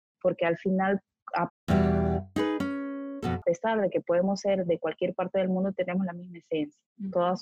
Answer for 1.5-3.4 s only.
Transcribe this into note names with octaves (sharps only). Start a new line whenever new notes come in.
E2 B2 G3 G4
D#4 G#4 B4
C#4
F2 B2 A4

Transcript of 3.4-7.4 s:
pesar de que podemos ser de cualquier parte del mundo, tenemos la misma esencia. Todas